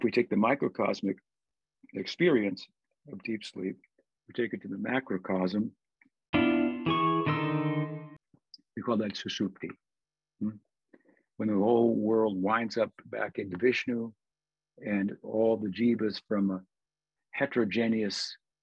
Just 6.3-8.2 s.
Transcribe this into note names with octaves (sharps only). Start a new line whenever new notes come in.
B3 D4 E4 F4
E3 G#4 C#6
D3 D#3 D#4 C6 E6